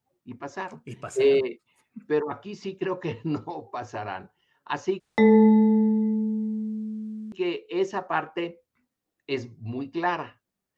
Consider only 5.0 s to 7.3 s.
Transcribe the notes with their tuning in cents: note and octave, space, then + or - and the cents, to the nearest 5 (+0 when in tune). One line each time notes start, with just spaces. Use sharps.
A3 -35 A4 +0